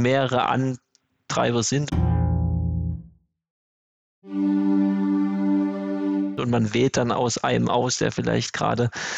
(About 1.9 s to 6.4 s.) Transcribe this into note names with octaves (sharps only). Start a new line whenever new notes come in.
A#1 E2
G3 D4